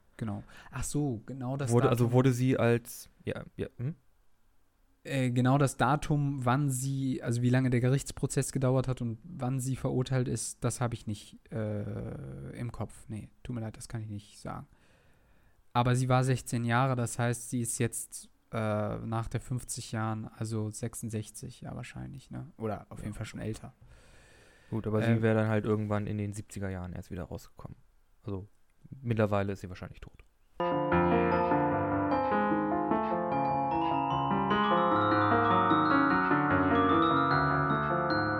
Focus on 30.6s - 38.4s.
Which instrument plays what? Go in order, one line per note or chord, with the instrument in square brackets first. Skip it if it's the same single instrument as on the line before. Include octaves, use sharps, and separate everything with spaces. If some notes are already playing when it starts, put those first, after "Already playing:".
Already playing: [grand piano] F3 [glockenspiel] B5
[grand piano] D3
F2
A#3
[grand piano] F3 [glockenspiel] A5
[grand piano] D3
G2
G2
[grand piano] C4 [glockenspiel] G#5
[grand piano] G#3
D#3
F4
A3
F3
[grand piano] C#3 [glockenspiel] G#5
[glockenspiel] G#5
[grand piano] C#3
[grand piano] E3 [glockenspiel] A#5
[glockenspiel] B5
[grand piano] C#3 [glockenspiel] A#5
[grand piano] C#2 [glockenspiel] C6
[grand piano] G3
[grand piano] G#3 [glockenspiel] C6
[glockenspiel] D6
[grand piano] F3
[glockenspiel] E6
[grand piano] G#2 [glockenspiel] E6
[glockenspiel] F6
E6
[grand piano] G#2 [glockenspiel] F#6
[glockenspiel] D#6
[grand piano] A#3
[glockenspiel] D6
[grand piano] F#3 [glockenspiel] D#6
[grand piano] D#3 [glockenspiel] E6
[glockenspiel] F#6
[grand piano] C#4 [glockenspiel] F6
[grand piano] F#3 [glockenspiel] F#6
[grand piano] D3
F#2
[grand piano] A#3 [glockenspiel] D6
[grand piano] E3 [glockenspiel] D#6
[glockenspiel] E6
[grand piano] C#3
[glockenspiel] F6
[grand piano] D2 [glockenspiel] F#6
[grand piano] D2
[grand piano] A3 [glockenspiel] E6
[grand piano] F3
[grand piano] G#2 [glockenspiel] F#6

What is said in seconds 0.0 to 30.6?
genau. Ach so, genau das wurde, Datum. also wurde sie als ja, ja, hm? äh, genau das Datum, wann sie, also wie lange der Gerichtsprozess gedauert hat und wann sie verurteilt ist, das habe ich nicht äh, im Kopf. Nee, tut mir leid, das kann ich nicht sagen. Aber sie war 16 Jahre, das heißt, sie ist jetzt äh, nach der 50 Jahren, also 66, ja wahrscheinlich, ne? Oder auf jeden Fall schon älter. Gut, aber Ähm, sie wäre dann halt irgendwann in den 70er Jahren erst wieder rausgekommen. Also mittlerweile ist sie wahrscheinlich tot.